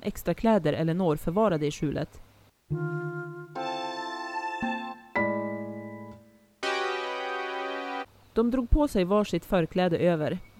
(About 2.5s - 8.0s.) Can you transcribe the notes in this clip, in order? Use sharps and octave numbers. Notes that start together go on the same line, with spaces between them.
D3 D#3 F4
C4 E4 F4 A4 A5
A#3 C4
A2 G#3 D5 B5 B6
C#4 F#4 G4 B4 D#5 G5